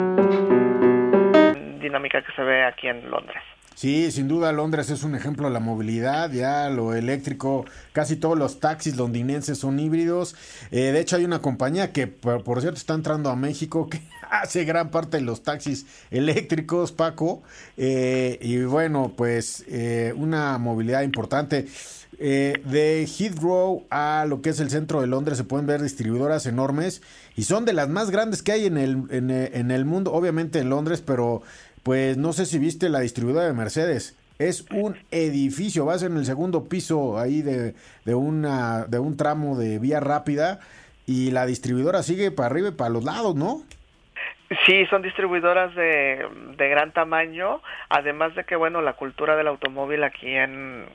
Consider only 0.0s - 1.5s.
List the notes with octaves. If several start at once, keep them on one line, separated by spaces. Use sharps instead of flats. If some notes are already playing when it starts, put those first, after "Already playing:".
Already playing: F#3
G3
B2
B2
G3
D#4